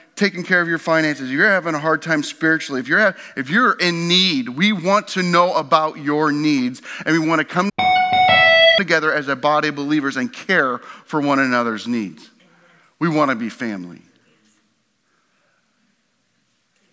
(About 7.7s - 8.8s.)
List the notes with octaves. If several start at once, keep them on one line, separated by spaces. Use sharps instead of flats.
F#5
F#5
E5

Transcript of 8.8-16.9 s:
together as a body of believers and care for one another's needs. We want to be family.